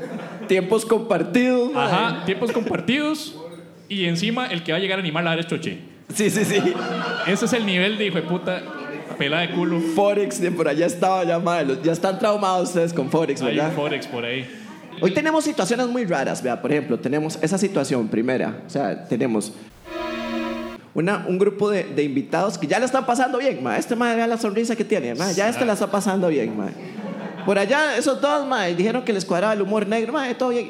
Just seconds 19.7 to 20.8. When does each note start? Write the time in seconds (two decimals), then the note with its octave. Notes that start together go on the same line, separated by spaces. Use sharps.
19.86 A#3 E4 F4 C#5 D#5